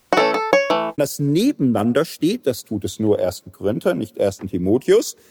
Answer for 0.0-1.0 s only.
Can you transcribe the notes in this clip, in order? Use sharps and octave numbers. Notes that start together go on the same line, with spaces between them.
F#4
E3 A3 C#4 A4
A4
C#5
E3 A3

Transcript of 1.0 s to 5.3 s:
das nebeneinander steht, das tut es nur 1. Korinther, nicht 1. Timotheus,